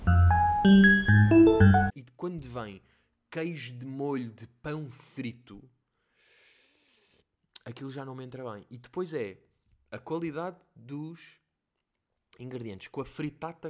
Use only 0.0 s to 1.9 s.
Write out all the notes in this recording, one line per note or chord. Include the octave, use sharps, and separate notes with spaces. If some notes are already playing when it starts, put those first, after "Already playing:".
F2
G#5
G3
G#6
G#2
E4
A4
G2
F#5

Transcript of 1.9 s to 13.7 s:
e de quando vem queijo de molho de pão frito, aquilo já não me entra bem. E depois é a qualidade dos ingredientes, com a fritata